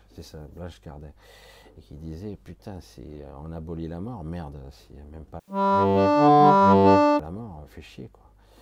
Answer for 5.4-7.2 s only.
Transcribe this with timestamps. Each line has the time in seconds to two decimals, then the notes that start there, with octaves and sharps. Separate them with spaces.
5.50 G3
5.72 G2
5.94 D4
6.17 D3
6.40 G3
6.61 G2
6.84 D4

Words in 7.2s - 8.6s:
la mort, fait chier quoi.